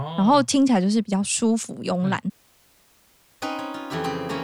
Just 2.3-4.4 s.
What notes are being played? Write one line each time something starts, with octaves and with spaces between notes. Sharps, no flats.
C4 C#4 D#4 B4
C#4
F4
F2 E3 E4 G4 E5
C#3 C4
E3 A#3 C4 C#4 C#5